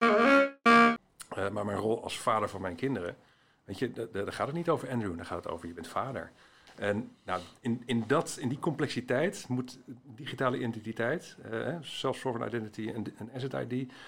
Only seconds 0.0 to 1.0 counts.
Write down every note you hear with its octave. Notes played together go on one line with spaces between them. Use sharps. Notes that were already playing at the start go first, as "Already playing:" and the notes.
A#3
G#3
A#3
C#4
A#3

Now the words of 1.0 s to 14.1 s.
Uh, maar mijn rol als vader van mijn kinderen, weet je, daar gaat het niet over Andrew, dan gaat het over je bent vader. En nou, in, in, dat, in die complexiteit moet digitale identiteit, uh, self-sovereign identity en, en asset ID,